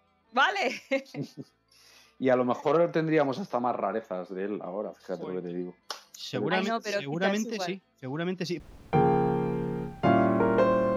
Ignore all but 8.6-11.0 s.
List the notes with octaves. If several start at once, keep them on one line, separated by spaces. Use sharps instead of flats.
C#3 F3 A#3 G5
A#2 G3 C#4 E4 F5
A#4
C5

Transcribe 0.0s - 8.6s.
Vale. Y a lo mejor tendríamos hasta más rarezas de él ahora, fíjate lo que te digo. Seguramente, Ay, no, pero seguramente sí, seguramente sí.